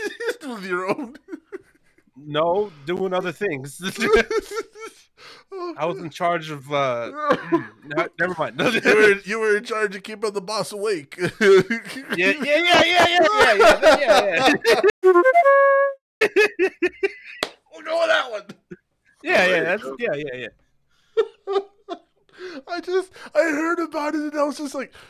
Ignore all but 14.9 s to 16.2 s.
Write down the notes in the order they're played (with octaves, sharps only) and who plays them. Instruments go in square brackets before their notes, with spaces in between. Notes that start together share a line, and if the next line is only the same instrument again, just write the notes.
[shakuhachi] F#4
F4
C5
F5
C#5